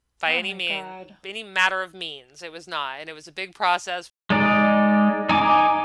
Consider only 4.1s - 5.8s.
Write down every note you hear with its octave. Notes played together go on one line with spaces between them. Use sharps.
G#3 D#4 D5
D#4 G#5 D6